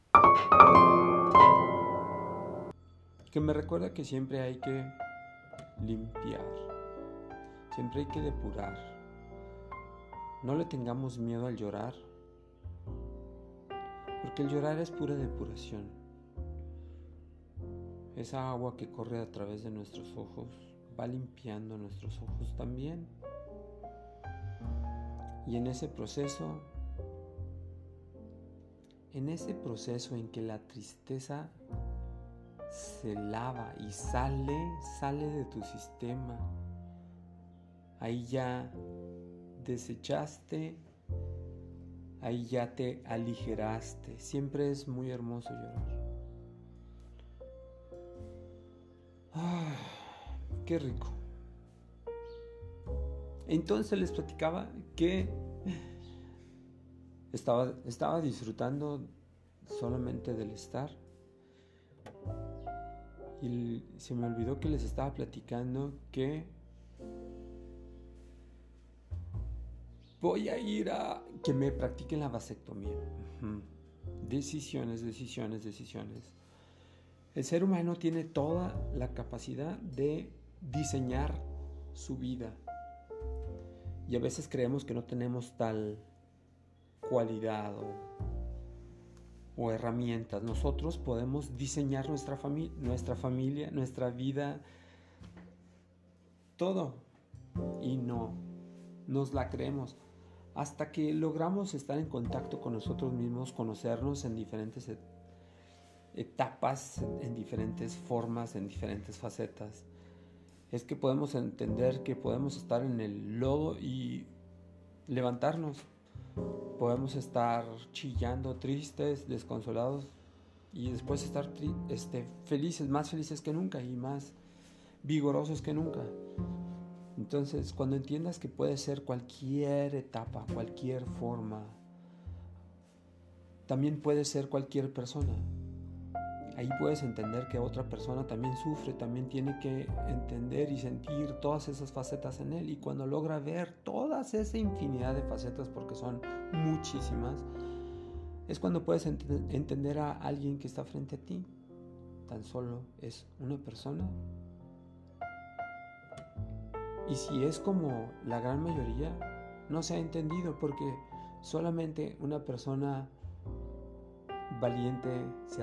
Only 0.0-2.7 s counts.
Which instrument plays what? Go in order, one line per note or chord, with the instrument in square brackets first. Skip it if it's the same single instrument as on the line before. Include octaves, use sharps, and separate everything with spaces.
[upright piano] D6
C#6
D#6
D6
C#6
C6
C6
B5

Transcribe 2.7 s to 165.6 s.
que me recuerda que siempre hay que limpiar, siempre hay que depurar. No le tengamos miedo al llorar, porque el llorar es pura depuración. Esa agua que corre a través de nuestros ojos va limpiando nuestros ojos también. Y en ese proceso, en ese proceso en que la tristeza se lava y sale, sale de tu sistema, ahí ya desechaste ahí ya te aligeraste. Siempre es muy hermoso llorar. Ah, qué rico. Entonces les platicaba que estaba, estaba disfrutando solamente del estar. Y se me olvidó que les estaba platicando que voy a ir a que me practiquen la vasectomía. Decisiones, decisiones, decisiones. El ser humano tiene toda la capacidad de diseñar su vida. Y a veces creemos que no tenemos tal cualidad o, herramientas. Nosotros podemos diseñar nuestra, familia, nuestra vida, todo. Y no, nos la creemos hasta que logramos estar en contacto con nosotros mismos, conocernos en diferentes etapas, en diferentes formas, en diferentes facetas. Es que podemos entender que podemos estar en el lodo y levantarnos. Podemos estar chillando, tristes, desconsolados y después estar este, felices, más felices que nunca y más vigorosos que nunca. Entonces, cuando entiendas que puede ser cualquier etapa, cualquier forma, también puede ser cualquier persona. Ahí puedes entender que otra persona también sufre, también tiene que entender y sentir todas esas facetas en él. Y cuando logra ver todas esa infinidad de facetas, porque son muchísimas, es cuando puedes entender a alguien que está frente a ti. Tan solo es una persona y si es como la gran mayoría, no se ha entendido porque solamente una persona valiente se